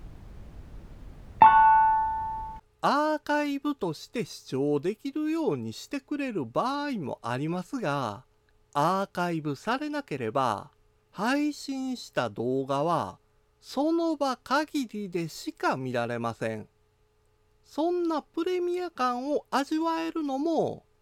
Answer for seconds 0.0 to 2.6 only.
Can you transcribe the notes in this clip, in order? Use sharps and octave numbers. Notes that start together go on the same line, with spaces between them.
A5 C#6 F#6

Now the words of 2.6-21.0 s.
アーカイブとして視聴できるようにしてくれる場合もありますが、アーカイブされなければ配信した動画はその場限りでしか見られません。そんなプレミア感を味わえるのも